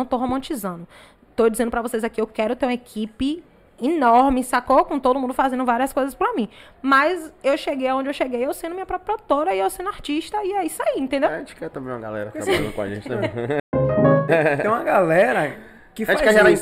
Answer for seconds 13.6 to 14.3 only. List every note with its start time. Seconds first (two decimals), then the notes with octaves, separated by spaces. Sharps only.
13.73 C#2 C5
13.89 D#5
13.97 C3 D#3 G#3
14.04 C#5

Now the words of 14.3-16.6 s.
Tem uma galera que A faz gente quer gerar isso.